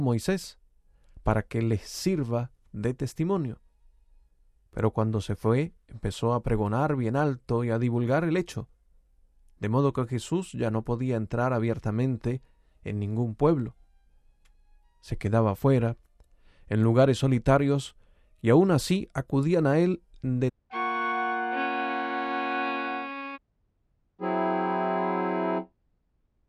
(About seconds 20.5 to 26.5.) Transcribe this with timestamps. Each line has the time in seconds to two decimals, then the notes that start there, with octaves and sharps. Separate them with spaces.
20.73 A#3 F4 F#5 C#6
21.53 C#4
24.21 F#3 C4 E4 G#4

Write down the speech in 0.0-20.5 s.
Moisés, para que les sirva de testimonio. Pero cuando se fue, empezó a pregonar bien alto y a divulgar el hecho, de modo que Jesús ya no podía entrar abiertamente en ningún pueblo. Se quedaba fuera, en lugares solitarios, y aún así acudían a él de